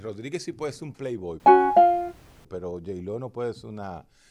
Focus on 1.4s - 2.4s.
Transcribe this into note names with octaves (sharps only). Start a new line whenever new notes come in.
C#4 F#4 G#5
F4 F5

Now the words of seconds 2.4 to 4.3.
pero J. Lo no puede ser una,